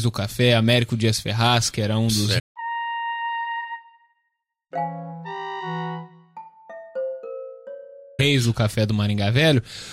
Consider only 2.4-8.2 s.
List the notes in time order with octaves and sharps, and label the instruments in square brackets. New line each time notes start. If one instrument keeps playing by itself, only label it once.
[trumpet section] A#5
[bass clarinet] E3 [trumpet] C#4 [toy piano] C5 F5 G#5
[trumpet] G4 [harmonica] A#5 B5
[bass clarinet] E3 [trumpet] F#4
[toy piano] A5
E5
C5
A#4
C#5